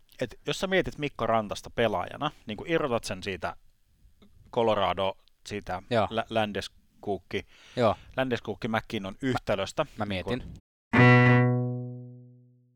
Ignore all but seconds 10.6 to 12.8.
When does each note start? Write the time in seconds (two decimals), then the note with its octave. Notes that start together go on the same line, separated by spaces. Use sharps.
10.94 B2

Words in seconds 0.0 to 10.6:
että jos sä mietit Mikko Rantasta pelaajana, niin kun irrotat sen siitä Colorado, siitä Joo. Lä- Landeskukki, Joo, Landeskukki McKinnon yhtälöstä, mä mietin.